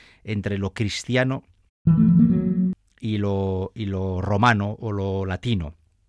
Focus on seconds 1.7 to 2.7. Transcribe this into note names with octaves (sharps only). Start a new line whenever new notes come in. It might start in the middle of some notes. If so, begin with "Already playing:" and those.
E3
A3
F3
A#3
F#3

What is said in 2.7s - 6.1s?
y lo romano o lo latino,